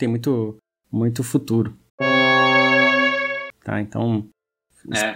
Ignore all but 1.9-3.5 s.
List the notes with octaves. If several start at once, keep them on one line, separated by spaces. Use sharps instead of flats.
C3 C#5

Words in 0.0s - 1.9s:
tem muito, muito futuro,